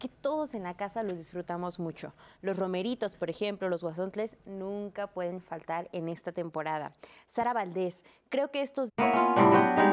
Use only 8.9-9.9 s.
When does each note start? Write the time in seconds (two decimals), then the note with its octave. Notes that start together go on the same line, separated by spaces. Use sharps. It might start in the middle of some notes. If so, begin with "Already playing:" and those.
8.98 A#3 B3 E4 C#5
9.13 C#4 F4
9.36 A2 C3 G3 D4
9.52 F#3 B3 F#4 G5
9.76 G3 G#3 D#4 G4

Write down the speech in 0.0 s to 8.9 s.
que todos en la casa los disfrutamos mucho. Los romeritos, por ejemplo, los guasontles nunca pueden faltar en esta temporada. Sara Valdés, creo que estos